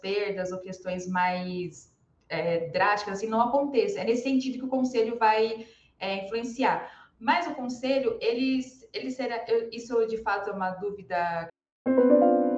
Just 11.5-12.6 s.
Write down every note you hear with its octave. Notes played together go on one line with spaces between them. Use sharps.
C4 C5
B3 B4
D4 D5
F4 F5